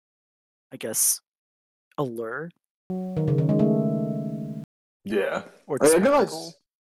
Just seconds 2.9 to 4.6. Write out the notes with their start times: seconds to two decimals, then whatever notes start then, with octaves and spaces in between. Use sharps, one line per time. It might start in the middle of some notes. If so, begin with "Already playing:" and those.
Already playing: F#3
3.17 D#3
3.28 C#3
3.38 D#3
3.49 G#3
3.59 A3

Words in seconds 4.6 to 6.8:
Yeah. or I, its I guess,